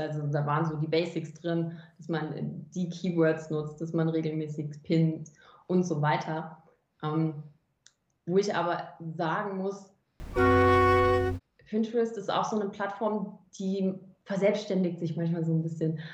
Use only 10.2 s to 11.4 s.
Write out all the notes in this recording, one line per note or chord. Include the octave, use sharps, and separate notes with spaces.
F#2 C4 F#4 B4 C#6 F6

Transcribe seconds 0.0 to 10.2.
Also da waren so die Basics drin, dass man die Keywords nutzt, dass man regelmäßig pinnt und so weiter. Ähm, wo ich aber sagen muss,